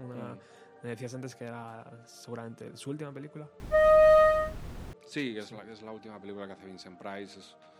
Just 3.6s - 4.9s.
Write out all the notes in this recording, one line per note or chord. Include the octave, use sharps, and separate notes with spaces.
D#5